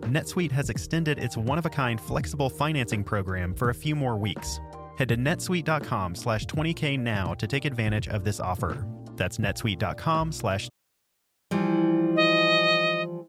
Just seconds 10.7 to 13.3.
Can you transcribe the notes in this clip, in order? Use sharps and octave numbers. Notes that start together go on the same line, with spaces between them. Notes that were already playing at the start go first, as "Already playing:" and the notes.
E3 F3 G3
D#5